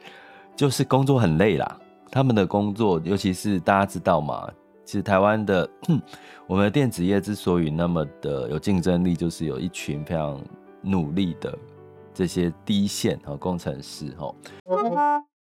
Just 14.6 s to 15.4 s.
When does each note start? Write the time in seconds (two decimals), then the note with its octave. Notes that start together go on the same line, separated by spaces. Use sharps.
14.68 F#3
14.75 G#4
14.81 A#3
14.88 F3
14.94 D4